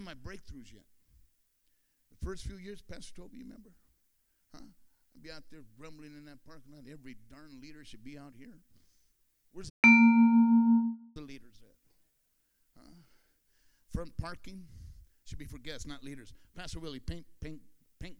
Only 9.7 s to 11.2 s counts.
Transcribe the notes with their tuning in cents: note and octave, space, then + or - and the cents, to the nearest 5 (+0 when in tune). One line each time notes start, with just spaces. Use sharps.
A#3 -20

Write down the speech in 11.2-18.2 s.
the leaders at? Huh? Front parking should be for guests, not leaders. Pastor Willie, paint, paint, paint